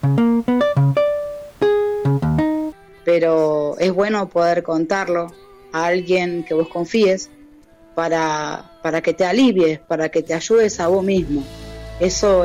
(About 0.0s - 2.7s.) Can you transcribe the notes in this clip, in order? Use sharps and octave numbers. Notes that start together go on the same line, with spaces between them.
C#3
A#3
B3
D5
C#3
D5
G#4
C#3
D#2
D#4